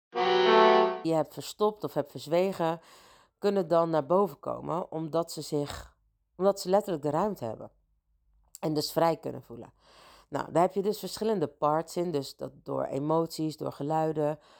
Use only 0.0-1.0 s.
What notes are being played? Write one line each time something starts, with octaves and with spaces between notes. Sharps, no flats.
F#3 B3 G4
A3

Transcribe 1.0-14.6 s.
je hebt verstopt of hebt verzwegen, kunnen dan naar boven komen, omdat ze zich, omdat ze letterlijk de ruimte hebben. En dus vrij kunnen voelen. Nou, daar heb je dus verschillende parts in. Dus dat door emoties, door geluiden,